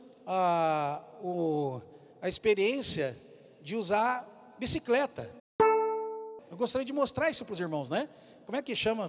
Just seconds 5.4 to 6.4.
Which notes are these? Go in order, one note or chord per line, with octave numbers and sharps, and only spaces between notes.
A4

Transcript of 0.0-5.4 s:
a, o, a experiência de usar bicicleta.